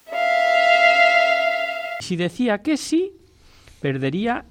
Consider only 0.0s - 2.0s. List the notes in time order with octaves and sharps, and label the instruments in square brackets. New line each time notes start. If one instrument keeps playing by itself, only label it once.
[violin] E5 F5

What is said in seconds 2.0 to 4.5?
si decía que sí, perdería